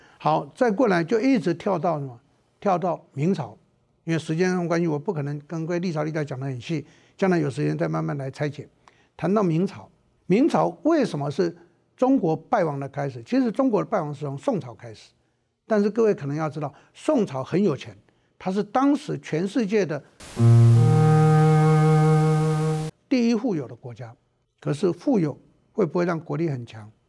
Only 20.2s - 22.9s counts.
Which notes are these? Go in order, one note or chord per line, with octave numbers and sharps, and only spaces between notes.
A#2
D#3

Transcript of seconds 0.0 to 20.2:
好，再过来就一直跳到什么？跳到明朝，因为时间上关系，我不可能跟各位历朝历代讲得很细，将来有时间再慢慢来拆解。谈到明朝，明朝为什么是中国败亡的开始？其实中国的败亡是从宋朝开始，但是各位可能要知道，宋朝很有钱，它是当时全世界的